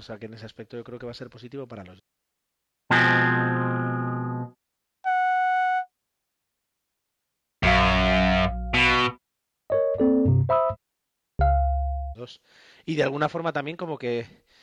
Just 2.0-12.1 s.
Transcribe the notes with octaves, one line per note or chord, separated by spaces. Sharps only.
B2 F3 G#3 C4
F#5
A#1 F#2 F#3 F5
B2
A#4 C#5 D#5
A#3 C4 A4 D5
G2 C3
C5 E5 B5 D#6 E6
C#2 F5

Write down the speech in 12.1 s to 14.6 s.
dos. Y de alguna forma también como que